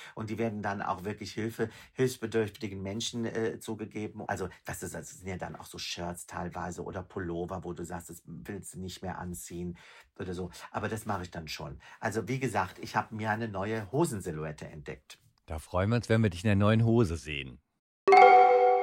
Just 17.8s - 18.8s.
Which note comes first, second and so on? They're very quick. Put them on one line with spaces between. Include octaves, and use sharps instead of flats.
G4 F#5 G5 B4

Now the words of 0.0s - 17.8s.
Und die werden dann auch wirklich Hilfe, hilfsbedürftigen Menschen äh, zugegeben. Also das, ist, das sind ja dann auch so Shirts teilweise oder Pullover, wo du sagst, das willst du nicht mehr anziehen oder so. Aber das mache ich dann schon. Also wie gesagt, ich habe mir eine neue Hosensilhouette entdeckt. Da freuen wir uns, wenn wir dich in der neuen Hose sehen.